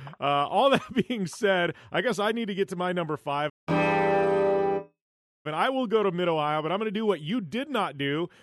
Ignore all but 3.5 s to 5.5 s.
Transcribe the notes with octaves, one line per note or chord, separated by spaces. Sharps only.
E2 G2 G3